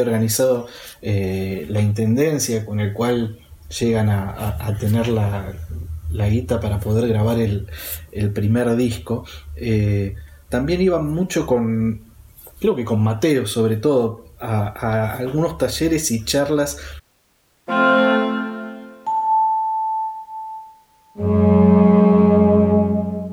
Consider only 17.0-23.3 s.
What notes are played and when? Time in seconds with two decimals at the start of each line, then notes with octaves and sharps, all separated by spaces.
17.68 F3 A3 C4 F4
19.07 A5
21.18 F#2 G#3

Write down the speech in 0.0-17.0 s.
organizado eh, la Intendencia, con el cual llegan a tener la, la guita para poder grabar el, el primer disco, eh, también iban mucho con, creo que con Mateo sobre todo, a, a algunos talleres y charlas